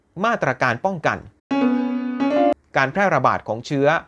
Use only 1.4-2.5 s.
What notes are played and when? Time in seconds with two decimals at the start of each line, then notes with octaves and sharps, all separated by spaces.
1.51 C#4
1.61 B3
2.20 C#4
2.30 D4
2.36 F4